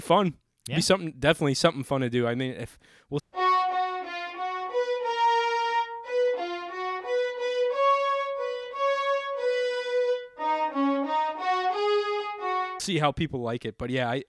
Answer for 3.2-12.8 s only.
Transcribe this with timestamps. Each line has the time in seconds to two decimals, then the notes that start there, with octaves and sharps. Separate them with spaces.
3.37 F#4
3.71 F#4
4.04 F4
4.38 F#4
4.72 B4
5.05 A#4
6.05 B4
6.38 F4
6.71 F#4
7.04 B4
7.38 B4
7.71 C#5
8.38 B4
8.73 C#5
9.39 B4
10.39 D#4
10.72 C#4
11.06 D#4
11.40 F#4
11.73 G#4
12.39 F#4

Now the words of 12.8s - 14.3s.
see how people like it. But yeah, I